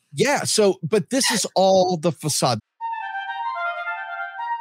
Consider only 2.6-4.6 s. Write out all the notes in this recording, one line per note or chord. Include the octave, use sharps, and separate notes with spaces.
A#5
A5
G5
G5
A#5
C6
F5
D#5
F5
A5
G5
F5
G5
A#5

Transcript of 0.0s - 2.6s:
Yeah. So, but this is all the facade.